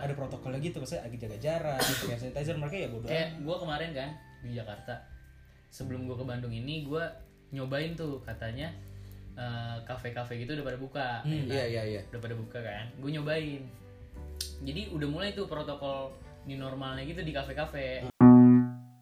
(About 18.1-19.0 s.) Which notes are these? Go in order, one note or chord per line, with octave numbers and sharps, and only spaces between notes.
B2